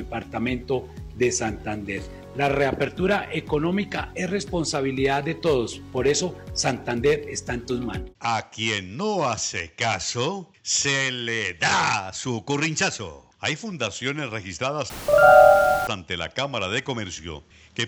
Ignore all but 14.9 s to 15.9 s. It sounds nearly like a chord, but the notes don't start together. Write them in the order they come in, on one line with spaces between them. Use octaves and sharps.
D5 D#5 F6 F#5 G5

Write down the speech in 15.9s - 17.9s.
ante la Cámara de Comercio que